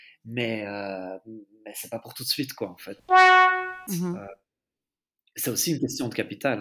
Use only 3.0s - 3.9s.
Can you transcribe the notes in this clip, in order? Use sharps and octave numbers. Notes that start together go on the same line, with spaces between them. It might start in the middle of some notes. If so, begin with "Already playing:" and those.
F#4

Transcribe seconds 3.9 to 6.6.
Mm-hmm. Euh, c'est aussi une question de capital.